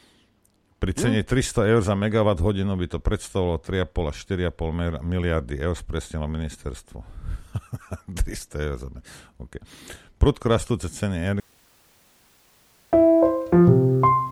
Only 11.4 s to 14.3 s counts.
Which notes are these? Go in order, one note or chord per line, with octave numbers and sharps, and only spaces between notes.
E4
C5
F3
C3
C6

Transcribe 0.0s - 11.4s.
Pri cene 300 eur za megawatt hodinu by to predstavovalo 3,5 až 4,5 miliardy eur, spresnilo ministerstvo. 300 eur za okay. Prudko rastúce ceny